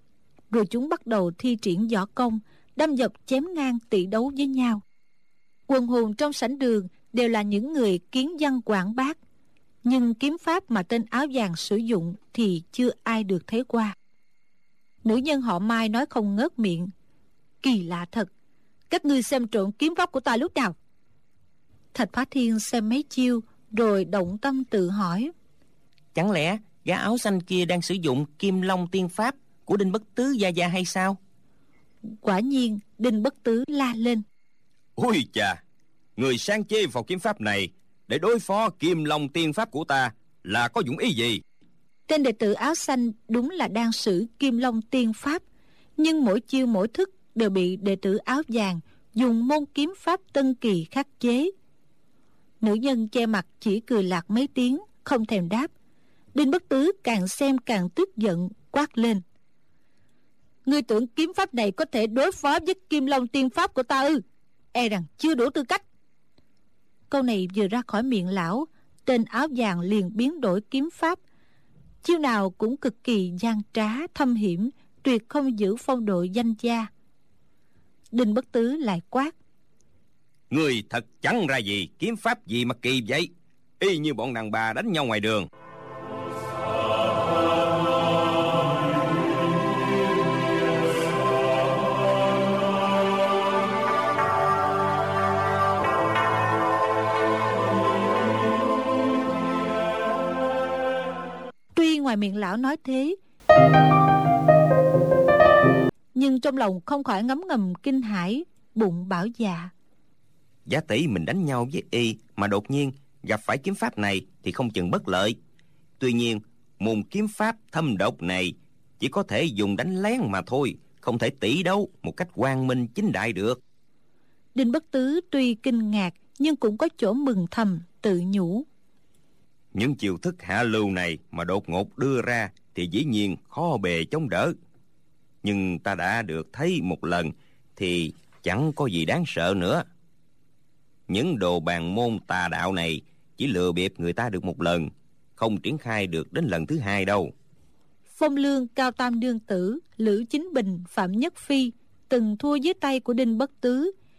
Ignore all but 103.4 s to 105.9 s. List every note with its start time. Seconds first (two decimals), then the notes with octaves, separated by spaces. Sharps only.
103.49 D#5
103.56 C3 D#3 F5
103.74 G5
103.91 D6
104.08 G5
104.25 C3 D#3 F5
104.48 D#5
104.70 C5
104.94 C3 F3 C5
105.11 C5
105.28 D5
105.40 D#5
105.45 D5
105.63 C3 F3